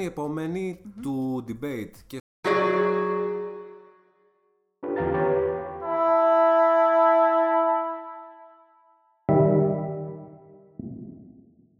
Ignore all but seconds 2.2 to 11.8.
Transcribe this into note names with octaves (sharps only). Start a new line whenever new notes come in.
F#3 F#4 G#4 D5
C#4 D4 F4 G4 A4 B4
E2 D3 G4 F5 A#5 A6
G4 B4 C#5
E4 A5
D#3 G3 E5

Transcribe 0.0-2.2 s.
η επομενη του debate και